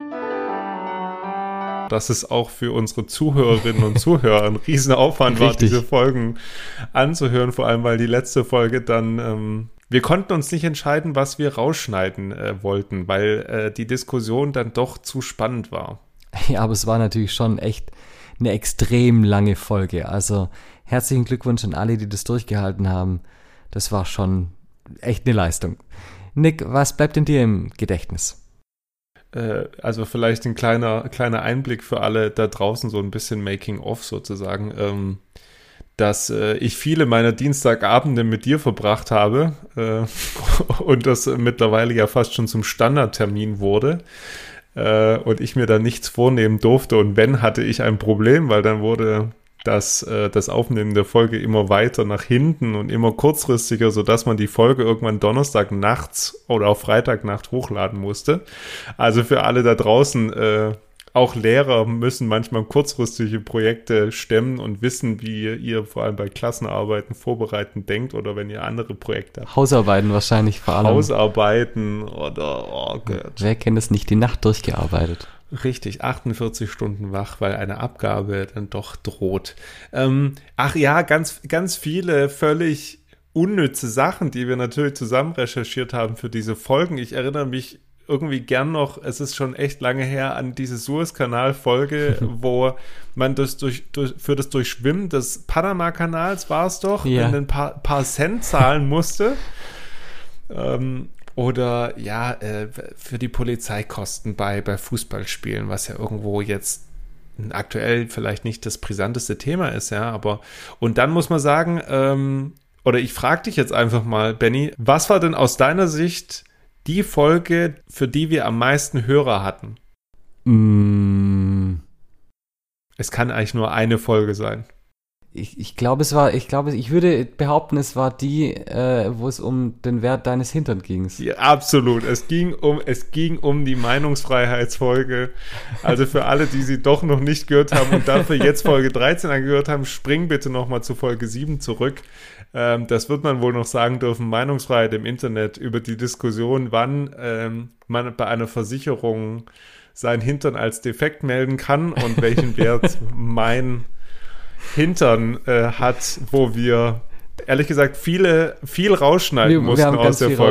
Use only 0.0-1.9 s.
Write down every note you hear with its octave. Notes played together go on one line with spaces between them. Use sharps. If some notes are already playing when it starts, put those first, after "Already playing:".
Already playing: D4
B3 E4
A4
G4
G3 A4
F#3
F#5
F#3
G3 G5
F#5
E5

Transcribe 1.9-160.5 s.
dass es auch für unsere Zuhörerinnen und Zuhörer ein Riesenaufwand war, diese Folgen anzuhören, vor allem weil die letzte Folge dann ähm, wir konnten uns nicht entscheiden, was wir rausschneiden äh, wollten, weil äh, die Diskussion dann doch zu spannend war. Ja, aber es war natürlich schon echt eine extrem lange Folge. Also herzlichen Glückwunsch an alle, die das durchgehalten haben. Das war schon echt eine Leistung. Nick, was bleibt denn dir im Gedächtnis? Äh, also vielleicht ein kleiner, kleiner Einblick für alle da draußen, so ein bisschen Making-of sozusagen. Ähm, dass äh, ich viele meiner Dienstagabende mit dir verbracht habe äh, und das mittlerweile ja fast schon zum Standardtermin wurde äh, und ich mir da nichts vornehmen durfte und wenn hatte ich ein Problem, weil dann wurde das, äh, das Aufnehmen der Folge immer weiter nach hinten und immer kurzfristiger, sodass man die Folge irgendwann Donnerstag nachts oder auch Freitagnacht hochladen musste. Also für alle da draußen, äh, auch Lehrer müssen manchmal kurzfristige Projekte stemmen und wissen, wie ihr vor allem bei Klassenarbeiten vorbereiten denkt oder wenn ihr andere Projekte habt. Hausarbeiten wahrscheinlich vor allem. Hausarbeiten oder, oh Gott. Wer kennt es nicht, die Nacht durchgearbeitet? Richtig, 48 Stunden wach, weil eine Abgabe dann doch droht. Ähm, ach ja, ganz, ganz viele völlig unnütze Sachen, die wir natürlich zusammen recherchiert haben für diese Folgen. Ich erinnere mich irgendwie gern noch, es ist schon echt lange her, an diese Suezkanal-Folge, wo man das durch, durch, für das Durchschwimmen des Panama-Kanals war es doch, ja. ein paar, paar Cent zahlen musste. ähm, oder ja, äh, für die Polizeikosten bei, bei Fußballspielen, was ja irgendwo jetzt aktuell vielleicht nicht das brisanteste Thema ist, ja, aber und dann muss man sagen, ähm, oder ich frage dich jetzt einfach mal, Benny, was war denn aus deiner Sicht die Folge, für die wir am meisten Hörer hatten? Mm. Es kann eigentlich nur eine Folge sein. Ich, ich glaube, es war, ich glaube, ich würde behaupten, es war die, äh, wo es um den Wert deines Hintern ging. Ja, absolut. Es ging um, es ging um die Meinungsfreiheitsfolge. Also für alle, die sie doch noch nicht gehört haben und dafür jetzt Folge 13 angehört haben, spring bitte nochmal zu Folge 7 zurück. Ähm, das wird man wohl noch sagen dürfen. Meinungsfreiheit im Internet über die Diskussion, wann ähm, man bei einer Versicherung sein Hintern als defekt melden kann und welchen Wert mein Hintern äh, hat, wo wir ehrlich gesagt viele, viel rausschneiden wir, mussten wir haben aus ganz der viel Folge.